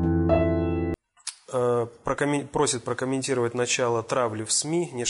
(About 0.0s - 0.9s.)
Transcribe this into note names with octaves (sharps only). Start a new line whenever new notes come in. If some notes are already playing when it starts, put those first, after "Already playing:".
Already playing: F2 E3
E5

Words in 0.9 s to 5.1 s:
э, просит прокомментировать начало травли в СМИ